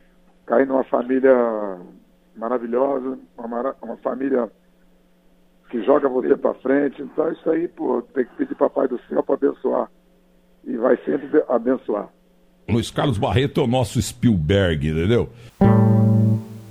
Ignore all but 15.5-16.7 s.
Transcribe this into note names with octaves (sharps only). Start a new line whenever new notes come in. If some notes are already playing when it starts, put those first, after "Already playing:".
A2 G3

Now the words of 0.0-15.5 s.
caí numa família maravilhosa, uma, uma família que joga você para frente. Então, isso aí, pô, tem que pedir Papai do Céu para abençoar. E vai sempre abençoar. Luiz Carlos Barreto é o nosso Spielberg, entendeu?